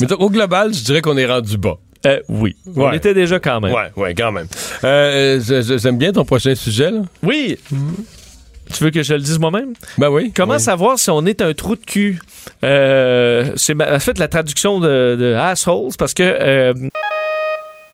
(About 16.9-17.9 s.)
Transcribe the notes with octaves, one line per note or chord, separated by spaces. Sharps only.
D#5
G#5
D#5